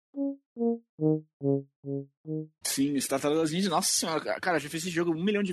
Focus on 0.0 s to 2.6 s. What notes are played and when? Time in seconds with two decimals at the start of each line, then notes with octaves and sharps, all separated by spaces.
0.16 C#4
0.58 A#3
1.01 D#3
1.43 C#3
1.85 C#3
2.27 D#3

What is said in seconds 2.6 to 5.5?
Sim, os Tartarugas Ninja, nossa senhora, cara, eu já fiz esse jogo um milhão de